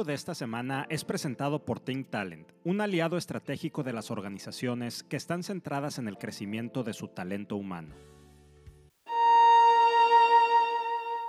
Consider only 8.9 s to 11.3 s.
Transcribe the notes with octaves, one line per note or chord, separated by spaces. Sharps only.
A#4 A#5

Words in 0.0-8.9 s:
de esta semana es presentado por Think Talent, un aliado estratégico de las organizaciones que están centradas en el crecimiento de su talento humano.